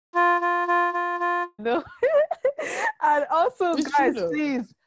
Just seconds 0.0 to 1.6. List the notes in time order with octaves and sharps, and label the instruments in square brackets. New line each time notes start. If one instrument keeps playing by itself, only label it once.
[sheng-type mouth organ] F4
F4
F4
F4
F4